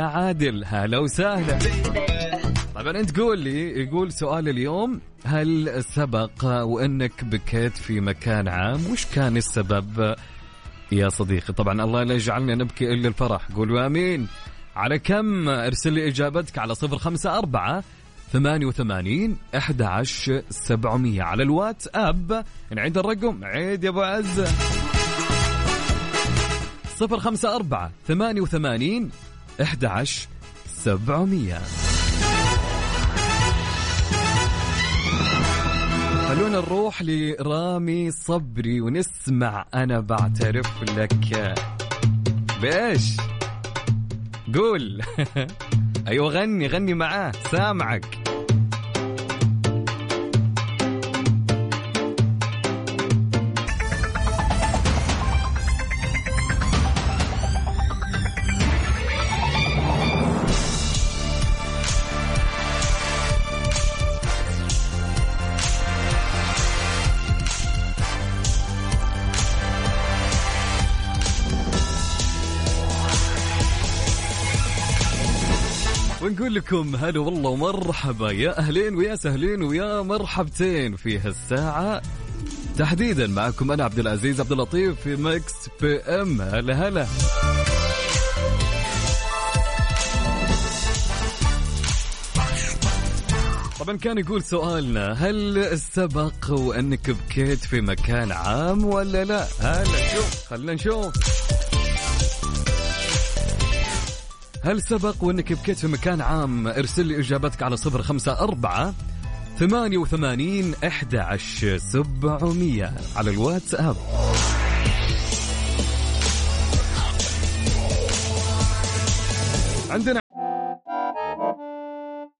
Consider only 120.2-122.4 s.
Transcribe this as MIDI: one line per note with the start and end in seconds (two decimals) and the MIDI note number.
120.33 120.72 53
120.33 120.72 59
120.33 120.72 60
120.88 121.10 59
120.88 121.10 62
120.88 121.10 64
120.88 121.10 77
120.88 121.10 79
121.15 121.32 39
121.15 121.32 69
121.15 121.32 75
121.15 121.32 80
121.15 121.32 82
121.36 121.50 53
121.36 121.50 55
121.36 121.50 57
121.36 121.50 58
121.36 121.50 63
121.36 121.50 64
121.55 122.23 62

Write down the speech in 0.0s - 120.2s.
عادل. هلا وسهلا. طبعا أنت تقول لي يقول سؤال اليوم هل سبق وإنك بكيت في مكان عام؟ وش كان السبب؟ يا صديقي. طبعا الله لا يجعلنا نبكي إلا الفرح. قولوا آمين. على كم؟ ارسل لي إجابتك على صفر خمسة أربعة 88 11 700 على الواتساب نعيد الرقم. عيد يا أبو عز. 054 88 11 700 خلونا نروح لرامي صبري ونسمع أنا بعترف لك. بإيش قول. أيوة غني غني معاه سامعك. لكم هلا والله ومرحبا. يا أهلين ويا سهلين ويا مرحبتين. في هالساعة تحديدا معكم أنا عبد العزيز عبد اللطيف في Mix PM هلا هلا. طبعا كان يقول سؤالنا هل سبق وأنك بكيت في مكان عام ولا لا؟ هلا شوف خلينا نشوف. هل سبق وإنك بكيت في مكان عام؟ ارسل لي إجابتك على صفر خمسة أربعة ثمانية وثمانين أحد عشر سبعمية على الواتساب. عندنا